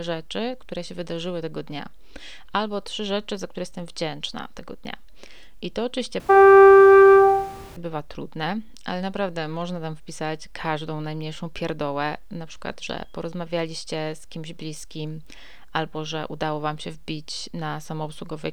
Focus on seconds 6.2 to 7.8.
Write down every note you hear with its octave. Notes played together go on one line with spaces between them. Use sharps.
G4